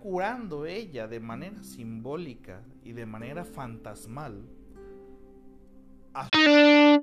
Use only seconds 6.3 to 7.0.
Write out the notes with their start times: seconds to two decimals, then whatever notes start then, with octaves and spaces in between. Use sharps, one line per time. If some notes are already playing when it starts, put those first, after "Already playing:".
6.34 D#4
6.46 D4